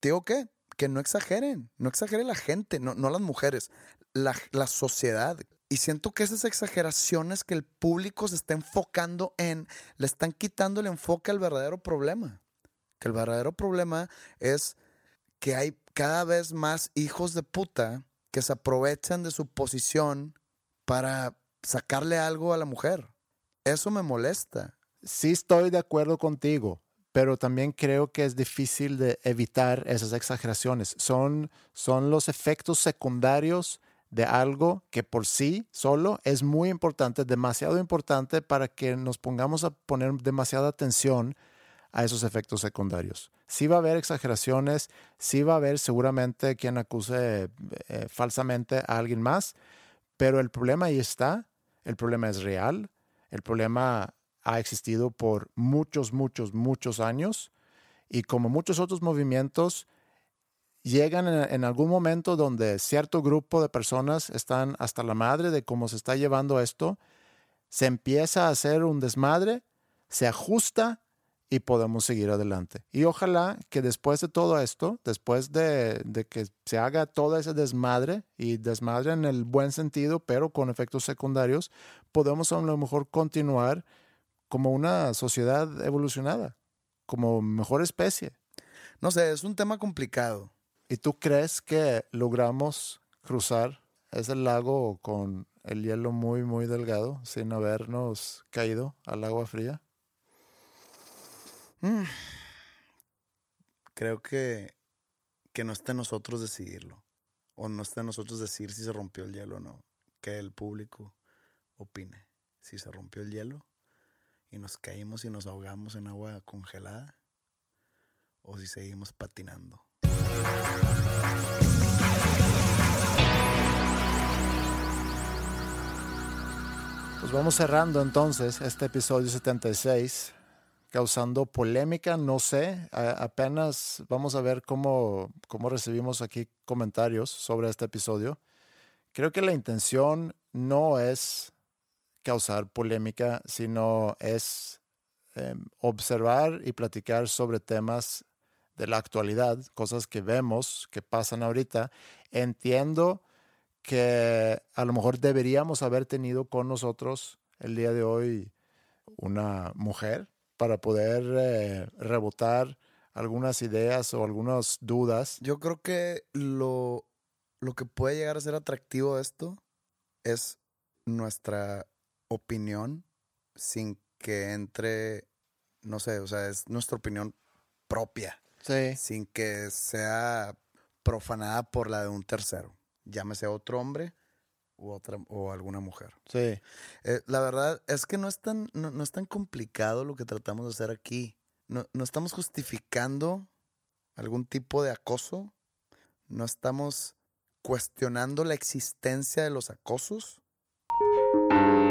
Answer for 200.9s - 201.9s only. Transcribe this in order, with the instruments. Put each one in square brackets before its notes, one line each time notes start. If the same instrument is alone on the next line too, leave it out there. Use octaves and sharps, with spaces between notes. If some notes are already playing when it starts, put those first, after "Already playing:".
Already playing: [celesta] A#5
G#4
C5
D#4
[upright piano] G2 [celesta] D#4
[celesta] G#4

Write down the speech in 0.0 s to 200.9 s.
¿Te digo qué? Que no exageren, no exagere la gente, no, no las mujeres, la, la sociedad. Y siento que esas exageraciones que el público se está enfocando en, le están quitando el enfoque al verdadero problema. Que el verdadero problema es que hay cada vez más hijos de puta que se aprovechan de su posición para sacarle algo a la mujer. Eso me molesta. Sí estoy de acuerdo contigo, pero también creo que es difícil de evitar esas exageraciones. Son, son los efectos secundarios de algo que por sí solo es muy importante, demasiado importante para que nos pongamos a poner demasiada atención a esos efectos secundarios. Sí va a haber exageraciones, sí va a haber seguramente quien acuse eh, falsamente a alguien más, pero el problema ahí está, el problema es real, el problema ha existido por muchos, muchos, muchos años y como muchos otros movimientos, llegan en, algún momento donde cierto grupo de personas están hasta la madre de cómo se está llevando esto, se empieza a hacer un desmadre, se ajusta y podemos seguir adelante. Y ojalá que después de todo esto, después de, de, que se haga todo ese desmadre, y desmadre en el buen sentido, pero con efectos secundarios, podemos a lo mejor continuar como una sociedad evolucionada, como mejor especie. No sé, es un tema complicado. ¿Y tú crees que logramos cruzar ese lago con el hielo muy, muy delgado sin habernos caído al agua fría? Mm. Creo que, que no está en nosotros decidirlo. O no está en nosotros decir si se rompió el hielo o no. Que el público opine. Si se rompió el hielo y nos caímos y nos ahogamos en agua congelada. O si seguimos patinando. Pues vamos cerrando entonces este episodio 76, causando polémica, no sé, apenas vamos a ver cómo, cómo recibimos aquí comentarios sobre este episodio. Creo que la intención no es causar polémica, sino es eh, observar y platicar sobre temas de la actualidad, cosas que vemos, que pasan ahorita. Entiendo que a lo mejor deberíamos haber tenido con nosotros el día de hoy una mujer para poder eh, rebotar algunas ideas o algunas dudas. Yo creo que lo, lo que puede llegar a ser atractivo esto es nuestra opinión sin que entre, no sé, o sea, es nuestra opinión propia. Sí. Sin que sea profanada por la de un tercero llámese otro hombre u otra, o alguna mujer. Sí. Eh, la verdad es que no es, tan, no, no, es tan complicado lo que tratamos de hacer aquí. No, no estamos justificando algún tipo de acoso. No estamos cuestionando la existencia de los acosos.